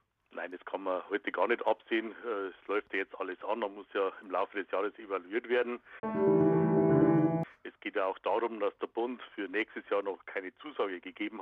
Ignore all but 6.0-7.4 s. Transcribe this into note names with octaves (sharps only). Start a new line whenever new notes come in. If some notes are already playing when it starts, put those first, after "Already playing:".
A3
G3
E3
E3
A3
G3
E3
D3
E3
E3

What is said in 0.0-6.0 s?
Nein, das kann man heute gar nicht absehen. Äh, es läuft ja jetzt alles an. Man muss ja im Laufe des Jahres evaluiert werden.